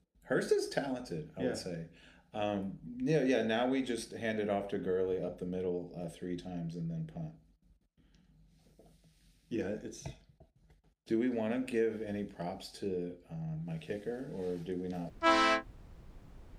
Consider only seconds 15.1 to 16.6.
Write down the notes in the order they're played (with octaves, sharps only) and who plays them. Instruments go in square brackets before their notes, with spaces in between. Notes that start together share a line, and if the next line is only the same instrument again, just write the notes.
[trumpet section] A3 C4 E4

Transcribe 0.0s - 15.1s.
Hurst is talented, I Yeah. would say. Um, yeah, yeah. Now we just hand it off to Gurley up the middle uh, three times and then punt. Yeah, it's Do we want to give any props to um, my kicker, or do we not